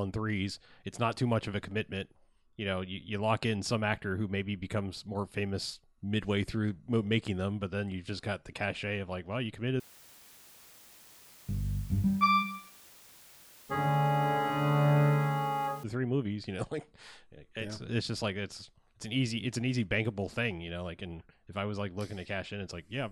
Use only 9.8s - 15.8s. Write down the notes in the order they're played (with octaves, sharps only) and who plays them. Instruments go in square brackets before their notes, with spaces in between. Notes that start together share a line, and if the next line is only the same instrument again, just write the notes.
[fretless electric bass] G1
F#1 G2
G3
[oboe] D6
[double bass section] D3 A3 [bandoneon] C#4 G#4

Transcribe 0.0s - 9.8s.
in threes. It's not too much of a commitment. You know, you, you lock in some actor who maybe becomes more famous midway through mo- making them, but then you've just got the cachet of like, well, you committed